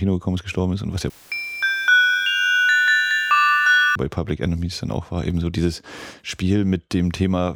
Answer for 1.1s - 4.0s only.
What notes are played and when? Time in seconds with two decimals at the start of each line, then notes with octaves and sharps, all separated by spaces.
1.32 D7
1.63 G6
1.88 F#6
2.26 F7
2.69 A6
2.88 A6
3.11 A6
3.31 D6
3.66 F#6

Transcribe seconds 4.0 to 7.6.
bei Public Enemies dann auch war, eben so dieses Spiel mit dem Thema